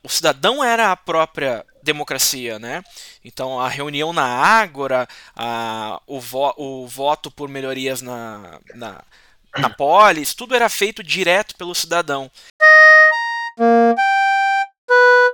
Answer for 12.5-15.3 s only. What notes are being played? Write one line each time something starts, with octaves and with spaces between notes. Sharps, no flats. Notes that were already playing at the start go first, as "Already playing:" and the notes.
D#5
A#5
A#3
G5
B4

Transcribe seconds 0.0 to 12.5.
O cidadão era a própria democracia, né? Então a reunião na Ágora, a, o, vo, o voto por melhorias na, na, na polis, tudo era feito direto pelo cidadão.